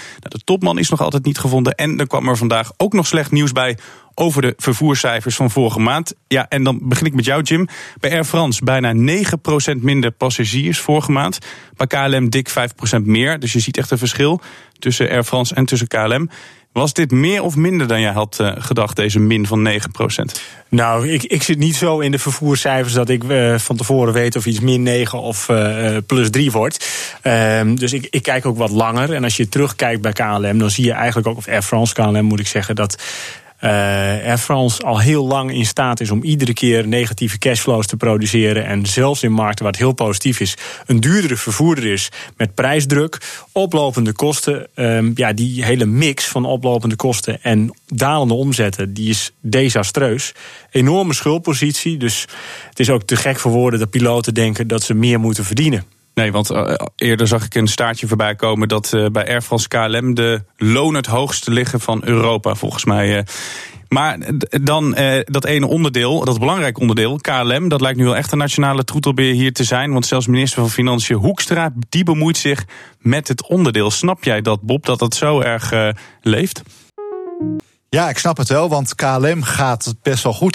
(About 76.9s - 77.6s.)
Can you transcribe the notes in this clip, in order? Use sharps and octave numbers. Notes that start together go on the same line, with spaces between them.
G#4
F#4
F4
A#2 F3 D#4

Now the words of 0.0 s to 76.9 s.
Nou, de topman is nog altijd niet gevonden. En er kwam er vandaag ook nog slecht nieuws bij over de vervoerscijfers van vorige maand. Ja, en dan begin ik met jou, Jim. Bij Air France bijna 9% minder passagiers vorige maand. Bij KLM dik 5% meer. Dus je ziet echt een verschil tussen Air France en tussen KLM. Was dit meer of minder dan jij had uh, gedacht, deze min van 9%? Nou, ik, ik zit niet zo in de vervoerscijfers dat ik uh, van tevoren weet of iets min 9 of uh, plus 3 wordt. Ehm, dus ik, ik kijk ook wat langer. En als je terugkijkt bij KLM, dan zie je eigenlijk ook, of Air France KLM moet ik zeggen, dat Air France al heel lang in staat is om iedere keer negatieve cashflows te produceren. En zelfs in markten waar het heel positief is, een duurdere vervoerder is met prijsdruk, oplopende kosten. Um, ja, die hele mix van oplopende kosten en dalende omzetten, die is desastreus. Enorme schuldpositie. Dus het is ook te gek voor woorden dat piloten denken dat ze meer moeten verdienen. Nee, want uh, eerder zag ik een staartje voorbij komen dat uh, bij Air France KLM de lonen het hoogste liggen van Europa, volgens mij. Uh. Maar dan dat ene onderdeel, dat belangrijk onderdeel, KLM, dat lijkt nu wel echt een nationale troetelbeer hier te zijn. Want zelfs minister van Financiën Hoekstra, die bemoeit zich met het onderdeel. Snap jij dat, Bob, dat dat zo erg leeft?